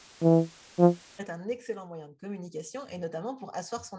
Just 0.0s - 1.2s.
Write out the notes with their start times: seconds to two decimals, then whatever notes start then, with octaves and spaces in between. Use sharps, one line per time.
0.23 E3
0.79 F3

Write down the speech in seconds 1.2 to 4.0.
est un excellent moyen de communication et notamment pour asseoir son